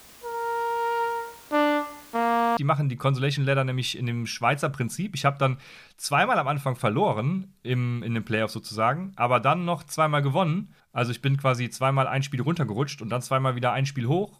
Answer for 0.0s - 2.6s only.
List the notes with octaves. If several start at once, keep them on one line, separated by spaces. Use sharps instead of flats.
A#4
D4
A#3